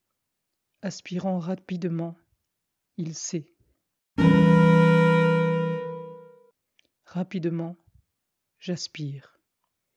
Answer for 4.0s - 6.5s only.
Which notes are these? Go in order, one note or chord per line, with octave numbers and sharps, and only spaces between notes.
E3 G3 C#4 A#4 B4